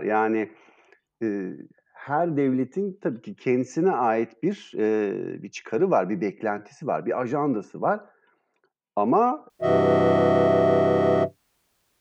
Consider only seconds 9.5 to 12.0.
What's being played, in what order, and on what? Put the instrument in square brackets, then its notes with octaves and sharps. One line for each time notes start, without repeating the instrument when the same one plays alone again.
[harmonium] G2 C3 E3 F#4 D#5 E5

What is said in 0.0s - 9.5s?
Yani her devletin tabii ki kendisine ait bir e, bir çıkarı var, bir beklentisi var, bir ajandası var. Ama